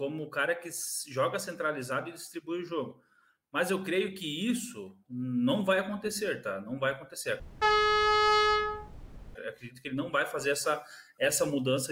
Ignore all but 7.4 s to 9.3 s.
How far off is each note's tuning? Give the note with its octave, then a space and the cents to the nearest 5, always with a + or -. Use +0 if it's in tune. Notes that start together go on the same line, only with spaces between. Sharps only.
G#4 +35